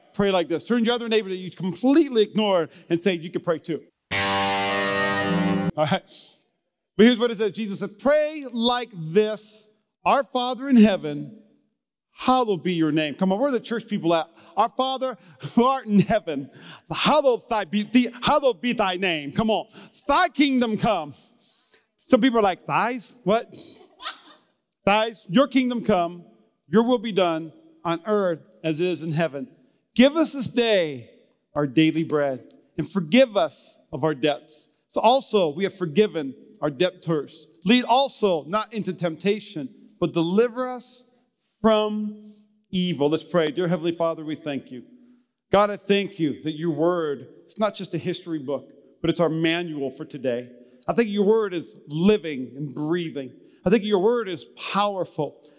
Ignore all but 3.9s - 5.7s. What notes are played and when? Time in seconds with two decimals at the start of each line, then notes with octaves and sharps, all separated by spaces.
4.12 G2
4.70 D#5
5.25 F3 G3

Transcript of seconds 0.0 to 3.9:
Pray like this. Turn to your other neighbor that you completely ignored and say, you can pray too.